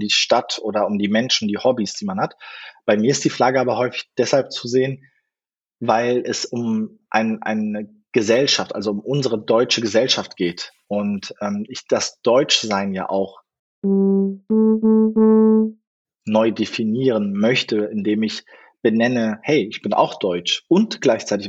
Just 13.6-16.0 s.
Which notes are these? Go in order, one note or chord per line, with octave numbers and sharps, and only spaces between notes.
G3
A3
A3
A3